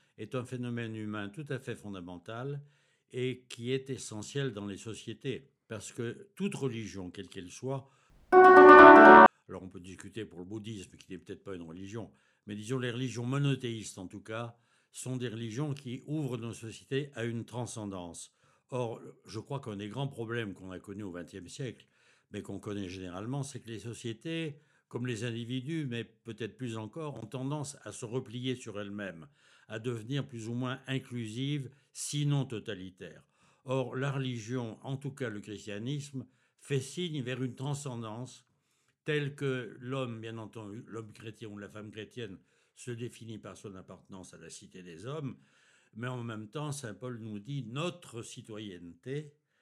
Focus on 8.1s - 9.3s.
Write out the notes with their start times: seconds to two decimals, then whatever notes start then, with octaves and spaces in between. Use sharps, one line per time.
8.32 F#4
8.44 F#4
8.56 D4
8.69 D4
8.78 E4
8.96 A3
9.05 F#3